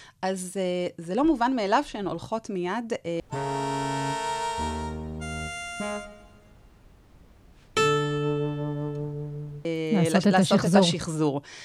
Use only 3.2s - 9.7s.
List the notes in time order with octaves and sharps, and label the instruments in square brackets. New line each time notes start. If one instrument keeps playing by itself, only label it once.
[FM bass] C#3 [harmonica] A3 A#4
[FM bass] D#2
[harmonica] F5
[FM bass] G#3
[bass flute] D3 [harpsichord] A4